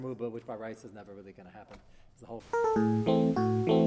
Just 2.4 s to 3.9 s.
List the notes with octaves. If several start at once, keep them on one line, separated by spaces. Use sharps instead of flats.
A#4
A4
A2 G#4
E3 A3 C4
A2 F#4
E3 A3 C4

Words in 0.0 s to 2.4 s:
Ruba, which by rights is never really going to happen. because The whole